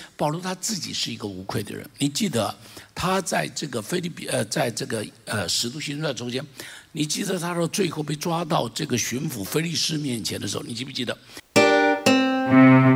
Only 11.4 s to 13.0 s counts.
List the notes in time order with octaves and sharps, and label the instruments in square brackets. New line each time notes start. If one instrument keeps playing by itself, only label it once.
[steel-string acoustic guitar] D4 G4 A#4
C4
[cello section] C3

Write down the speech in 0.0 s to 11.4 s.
保罗他自己是一个无愧的人。你记得他在这个菲律宾呃，在这个呃使徒行传中间，你记得他说最后被抓到这个巡抚菲利斯面前的时候，你记不记得